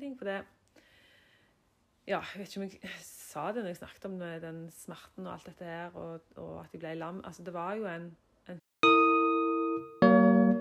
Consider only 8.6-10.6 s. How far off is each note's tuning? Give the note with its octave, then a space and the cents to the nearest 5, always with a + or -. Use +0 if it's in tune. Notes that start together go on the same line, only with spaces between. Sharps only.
E4 +0 A#4 -35 D#6 +0
G3 -40 A#3 +0 C#5 +35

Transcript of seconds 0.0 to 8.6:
ting. For det Ja, jeg vet ikke om jeg sa det når jeg snakket om den smerten og alt dette her, og, og at jeg ble lam. Altså, det var jo en, en